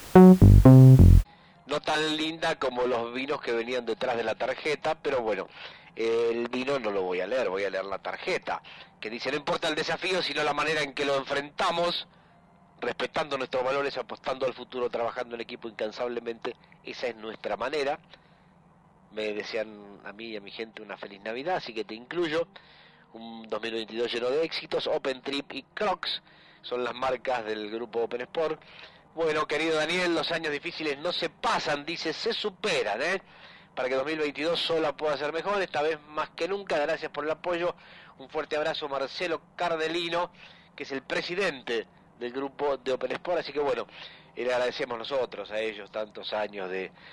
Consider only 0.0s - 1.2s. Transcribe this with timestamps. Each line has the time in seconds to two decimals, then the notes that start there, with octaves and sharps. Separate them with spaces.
0.15 F#3
0.42 G1
0.65 C3
0.99 F1